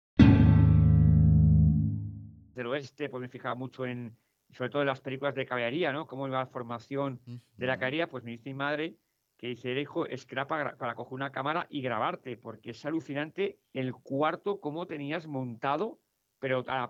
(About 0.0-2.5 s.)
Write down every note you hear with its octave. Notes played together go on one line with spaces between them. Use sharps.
D#2 G#2 A3 C#4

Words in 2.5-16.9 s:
del oeste, pues me fijaba mucho en, sobre todo en las películas de caballería, ¿no? Cómo iba la formación de la caballería, pues me dice mi madre que dice, hijo, es que era para, coger una cámara y grabarte, porque es alucinante el cuarto, cómo tenías montado, pero a la